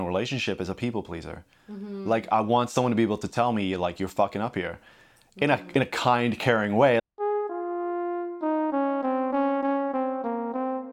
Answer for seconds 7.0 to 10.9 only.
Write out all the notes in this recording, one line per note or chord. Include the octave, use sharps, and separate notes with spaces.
G#4
F4
D#4
C#4
C4
C#4
C#4
C4
A#3
C4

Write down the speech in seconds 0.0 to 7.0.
relationship is a people pleaser. Like I want someone to be able to tell me like you're fucking up here, in a in a kind, caring way.